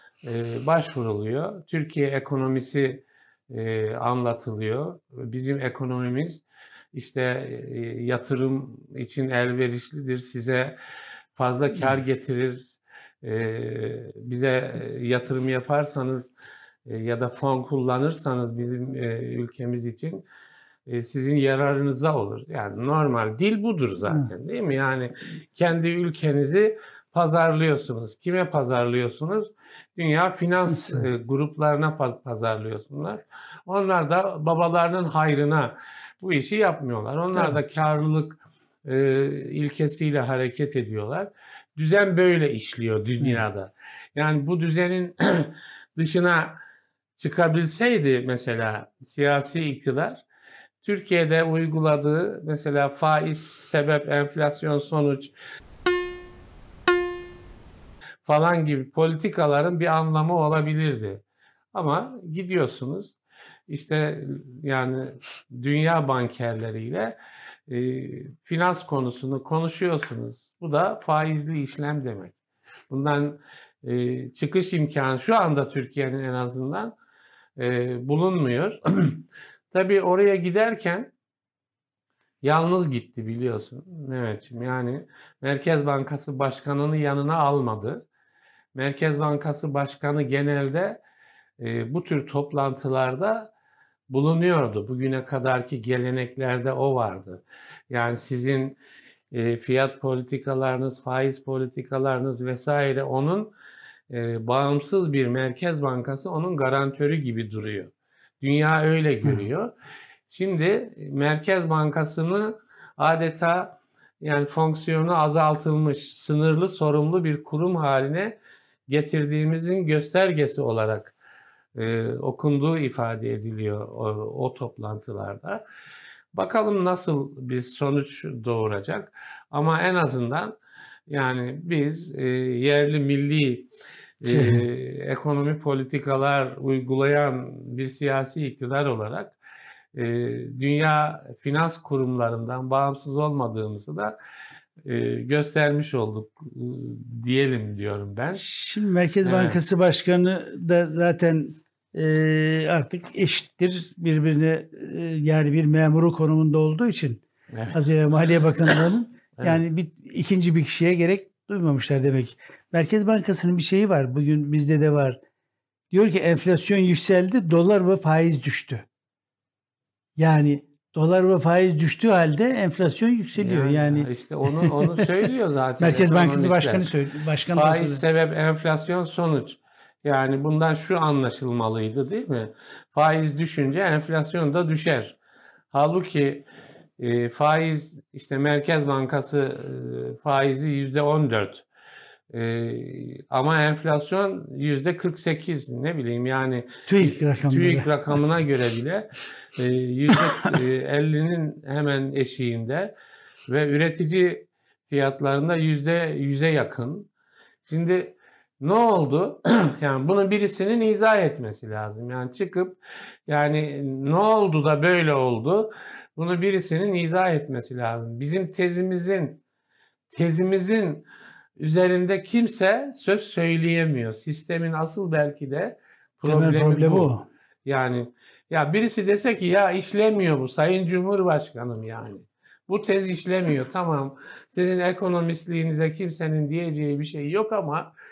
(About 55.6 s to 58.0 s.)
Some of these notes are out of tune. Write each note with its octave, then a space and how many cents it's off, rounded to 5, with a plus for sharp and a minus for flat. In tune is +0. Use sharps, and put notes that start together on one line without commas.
F4 +40
F4 +25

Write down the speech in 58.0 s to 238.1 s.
falan gibi politikaların bir anlamı olabilirdi. Ama gidiyorsunuz işte yani dünya bankerleriyle e, finans konusunu konuşuyorsunuz. Bu da faizli işlem demek. Bundan e, çıkış imkanı şu anda Türkiye'nin en azından e, bulunmuyor. Tabii oraya giderken yalnız gitti biliyorsun Mehmetciğim. Yani Merkez Bankası Başkanı'nı yanına almadı. Merkez Bankası Başkanı genelde e, bu tür toplantılarda bulunuyordu. Bugüne kadarki geleneklerde o vardı. Yani sizin e, fiyat politikalarınız, faiz politikalarınız vesaire onun e, bağımsız bir merkez bankası onun garantörü gibi duruyor. Dünya öyle görüyor. Şimdi Merkez Bankası'nı adeta yani fonksiyonu azaltılmış, sınırlı sorumlu bir kurum haline getirdiğimizin göstergesi olarak e, okunduğu ifade ediliyor o, o toplantılarda. Bakalım nasıl bir sonuç doğuracak. Ama en azından yani biz e, yerli milli e, ekonomi politikalar uygulayan bir siyasi iktidar olarak e, dünya finans kurumlarından bağımsız olmadığımızı da göstermiş olduk e, diyelim diyorum ben. Şimdi Merkez evet. Bankası Başkanı da zaten e, artık eşittir birbirine e, yani bir memuru konumunda olduğu için evet. Hazine Maliye Bakanlığı'nın evet. yani bir ikinci bir kişiye gerek duymamışlar demek. Merkez Bankası'nın bir şeyi var. Bugün bizde de var. Diyor ki enflasyon yükseldi, dolar ve faiz düştü. Yani dolar ve faiz düştüğü halde enflasyon yükseliyor. Yani, yani işte onu onu söylüyor zaten. Merkez Bankası Başkanı söylüyor. Başkan faiz söylüyor. sebep enflasyon sonuç. Yani bundan şu anlaşılmalıydı değil mi? Faiz düşünce enflasyon da düşer. Halbuki e, faiz işte Merkez Bankası e, faizi yüzde 14 Ee, ama enflasyon yüzde 48 ne bileyim yani TÜİK, TÜİK rakamına göre bile e, yüzde 50'nin hemen eşiğinde ve üretici fiyatlarında yüzde yüze yakın. Şimdi ne oldu? yani bunu birisinin izah etmesi lazım. Yani çıkıp yani ne oldu da böyle oldu? Bunu birisinin izah etmesi lazım. Bizim tezimizin tezimizin üzerinde kimse söz söyleyemiyor. Sistemin asıl belki de problemi, problemi bu. bu. Yani ya birisi dese ki ya işlemiyor bu Sayın Cumhurbaşkanım yani. Bu tez işlemiyor tamam. Sizin ekonomistliğinize kimsenin diyeceği bir şey yok ama